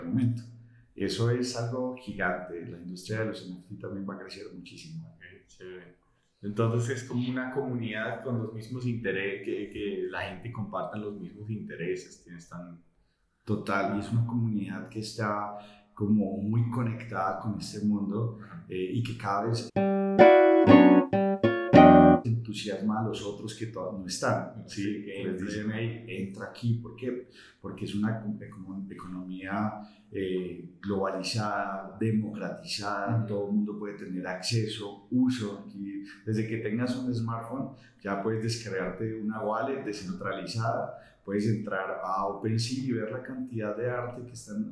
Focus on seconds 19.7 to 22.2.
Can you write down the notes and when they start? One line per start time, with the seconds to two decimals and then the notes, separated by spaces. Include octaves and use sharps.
19.76 G3
20.19 E4 F#4 D5 F5 F#5
20.67 F#3 B3 C#4 D4 C#5
21.13 G3
21.43 F4 C#5
21.73 E2 F#3 D4 A#4 D#5 G5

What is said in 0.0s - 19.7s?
momento. Eso es algo gigante. La industria de los NFT también va a crecer muchísimo. Entonces es como una comunidad con los mismos intereses, que, que la gente comparta los mismos intereses. Tienes tan... Total, y es una comunidad que está como muy conectada con este mundo eh, y que cada vez